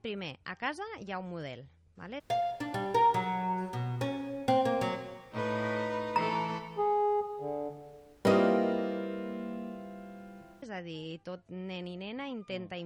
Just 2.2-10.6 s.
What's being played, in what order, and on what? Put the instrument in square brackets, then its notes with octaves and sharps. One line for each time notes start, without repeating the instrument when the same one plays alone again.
[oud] F5
D4
G3
A#4
F#3
B2
C#4
C4
A#3
F#3
[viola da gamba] A2 [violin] D#4 B4
[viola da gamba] E3 A3 A4 [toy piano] A#5
[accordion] G#4
D3
[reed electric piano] G3 B4 [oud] A#3 D#5 [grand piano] C4 E4 F4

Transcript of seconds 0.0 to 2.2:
Primer, a casa hi ha un model, Vale?